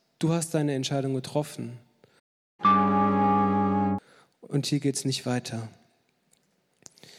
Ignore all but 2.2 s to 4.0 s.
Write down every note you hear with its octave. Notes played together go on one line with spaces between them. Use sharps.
G2 C#4 G#4 D6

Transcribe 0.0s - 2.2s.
du hast deine Entscheidung getroffen